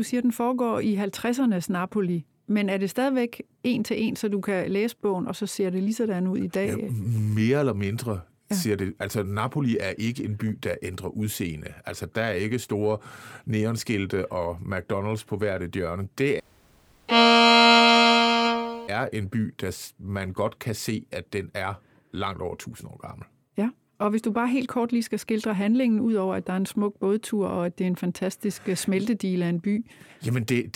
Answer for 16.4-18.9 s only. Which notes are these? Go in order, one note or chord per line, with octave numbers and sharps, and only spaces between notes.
A#3 D#5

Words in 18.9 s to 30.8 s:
er en by, der man godt kan se, at den er langt over 1000 år gammel. Og hvis du bare helt kort lige skal skildre handlingen, ud over at der er en smuk bådtur, og at det er en fantastisk øh, smeltedil af en by. Jamen, det,